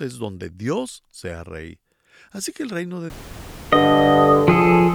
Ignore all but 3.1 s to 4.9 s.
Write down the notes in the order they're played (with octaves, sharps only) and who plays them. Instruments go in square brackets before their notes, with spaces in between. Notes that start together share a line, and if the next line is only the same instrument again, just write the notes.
[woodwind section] G2 D3 [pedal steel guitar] D#5
[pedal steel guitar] F3 G#4 A4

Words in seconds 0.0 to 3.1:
es donde Dios sea rey. Así que el reino de